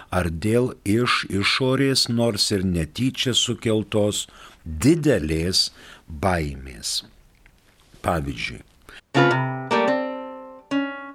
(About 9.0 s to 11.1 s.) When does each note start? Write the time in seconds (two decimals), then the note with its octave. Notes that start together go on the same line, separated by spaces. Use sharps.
9.14 C#3 A3 C4 F4 G4 B4
9.31 C3
9.71 G3 A3 A#3
9.88 C4
10.71 C#4